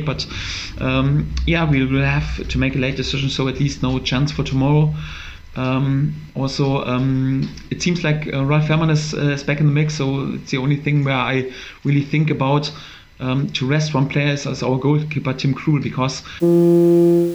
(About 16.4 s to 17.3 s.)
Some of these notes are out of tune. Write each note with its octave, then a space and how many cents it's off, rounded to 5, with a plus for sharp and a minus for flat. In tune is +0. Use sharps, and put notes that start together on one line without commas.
F3 -35